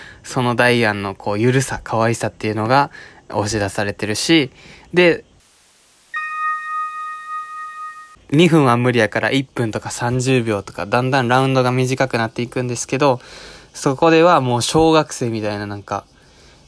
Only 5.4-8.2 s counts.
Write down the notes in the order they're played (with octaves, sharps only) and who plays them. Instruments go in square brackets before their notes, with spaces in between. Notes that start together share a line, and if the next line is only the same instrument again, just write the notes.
[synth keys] D#6 A#6